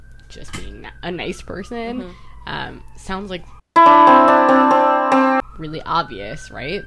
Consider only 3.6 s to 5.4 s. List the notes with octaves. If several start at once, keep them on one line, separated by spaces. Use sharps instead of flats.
E4
D4
C4
D4
C4
C4
C4